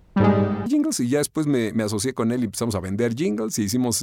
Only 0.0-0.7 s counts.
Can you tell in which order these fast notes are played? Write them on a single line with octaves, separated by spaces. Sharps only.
G3 G#2 G#3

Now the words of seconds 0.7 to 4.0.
jingles y ya después me, asocié con él y empezamos a vender jingles y hicimos